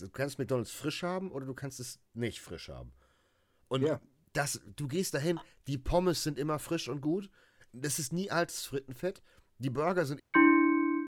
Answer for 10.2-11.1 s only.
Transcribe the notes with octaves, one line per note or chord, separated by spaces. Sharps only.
D4 E4 C6 G6 C#7